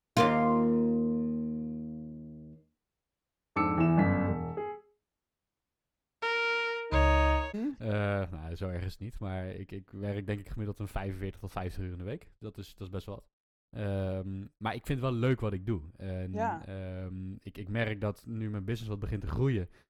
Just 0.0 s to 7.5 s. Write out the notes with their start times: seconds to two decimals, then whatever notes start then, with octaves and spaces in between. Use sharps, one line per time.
0.17 D#2 A#3 F4
3.56 F2 G#2 D4 D6 E6 C#7
3.77 E2 E3 E4 E7
3.97 G1 F#2 B6
4.27 E1
4.57 G#4
6.22 A#4
6.92 C#2 D#4 C#5